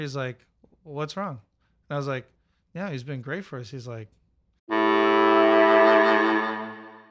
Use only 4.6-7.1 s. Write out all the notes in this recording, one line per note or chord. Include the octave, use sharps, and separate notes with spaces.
A2 E4 G4 E5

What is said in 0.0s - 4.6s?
He's like, what's wrong? And I was like, yeah, he's been great for us. He's like,